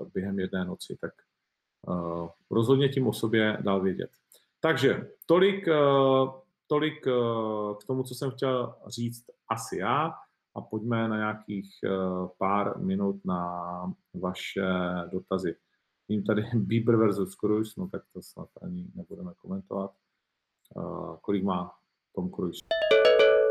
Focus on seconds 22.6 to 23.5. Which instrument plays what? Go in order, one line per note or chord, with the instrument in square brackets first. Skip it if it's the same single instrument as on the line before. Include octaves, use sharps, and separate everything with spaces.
[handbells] E5
D#5
A4 C#5
B4 D#5
A4 C#5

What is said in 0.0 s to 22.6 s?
během jedné noci, tak uh, rozhodně tím o sobě dal vědět. Takže tolik, uh, tolik uh, k tomu, co jsem chtěl říct asi já a pojďme na nějakých pár minut na vaše dotazy. Vím tady Bieber versus Cruise, no tak to snad ani nebudeme komentovat. Kolik má Tom Cruise?